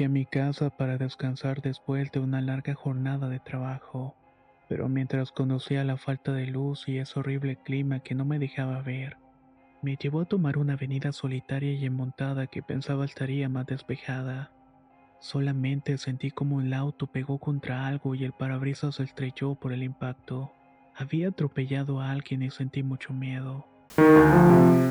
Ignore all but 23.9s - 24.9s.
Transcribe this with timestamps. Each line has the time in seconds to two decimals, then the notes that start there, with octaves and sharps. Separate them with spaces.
23.98 D#3
24.16 D2
24.33 F3
24.50 C3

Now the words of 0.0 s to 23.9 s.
a mi casa para descansar después de una larga jornada de trabajo pero mientras conocía la falta de luz y ese horrible clima que no me dejaba ver, me llevó a tomar una avenida solitaria y enmontada que pensaba estaría más despejada. Solamente sentí como el auto pegó contra algo y el parabrisas se estrelló por el impacto. Había atropellado a alguien y sentí mucho miedo.